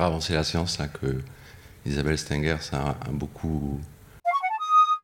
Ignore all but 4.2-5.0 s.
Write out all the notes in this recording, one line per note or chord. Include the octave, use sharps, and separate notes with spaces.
F5
C#6
F#5
A5
D#6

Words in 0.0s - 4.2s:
avancer la science, là, que Isabelle Stenger a, beaucoup,